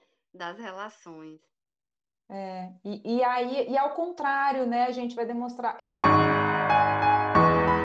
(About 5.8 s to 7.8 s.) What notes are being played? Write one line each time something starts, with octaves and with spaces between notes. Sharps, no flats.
G#1 G#2 G#3 C#6
G#5
G#5
E2 E3 G#3 C#6
B5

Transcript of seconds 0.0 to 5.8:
das relações. E, e aí, e ao contrário, né, a gente vai demonstrar.